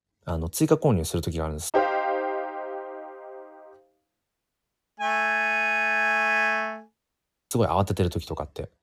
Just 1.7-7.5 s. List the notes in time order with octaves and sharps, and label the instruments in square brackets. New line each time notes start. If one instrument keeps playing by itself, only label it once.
[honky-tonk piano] D#4 G4 C5 F5
[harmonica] A3 G#5